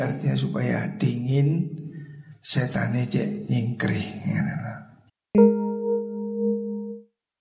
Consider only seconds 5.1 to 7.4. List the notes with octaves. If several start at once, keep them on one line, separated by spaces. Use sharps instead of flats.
G#3 A#4